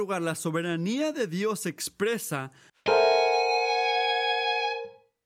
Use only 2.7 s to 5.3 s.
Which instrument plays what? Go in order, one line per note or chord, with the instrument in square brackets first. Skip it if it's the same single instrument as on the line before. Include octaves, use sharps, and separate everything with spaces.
[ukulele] A4 D5 E5 [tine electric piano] A#4 C5 [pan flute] F#5 [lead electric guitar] G#5